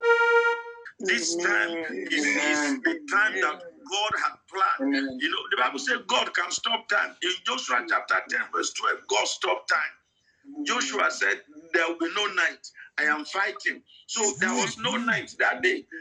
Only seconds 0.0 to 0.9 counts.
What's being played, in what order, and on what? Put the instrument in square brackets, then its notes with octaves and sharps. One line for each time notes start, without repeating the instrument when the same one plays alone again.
[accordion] A#4